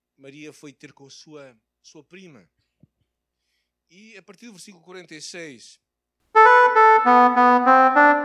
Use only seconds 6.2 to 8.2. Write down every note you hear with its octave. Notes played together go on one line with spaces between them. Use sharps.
A4
B4
A4
B3
B3
C4
D4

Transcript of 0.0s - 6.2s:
Maria foi ter com sua, sua prima. E a partir do versículo 46,